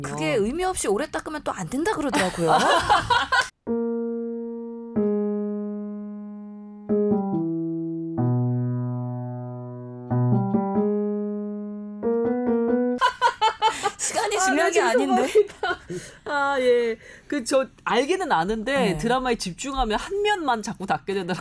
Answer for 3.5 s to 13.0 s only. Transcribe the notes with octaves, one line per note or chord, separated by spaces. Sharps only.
A#3
G#3
G#3
G3
E3
B2
B2
G3
G3
G#3
A#3
B3
A#3
B3